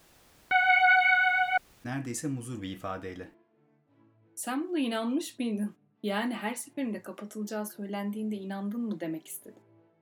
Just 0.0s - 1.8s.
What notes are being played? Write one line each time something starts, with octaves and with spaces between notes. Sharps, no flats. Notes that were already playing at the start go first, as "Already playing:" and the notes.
F#5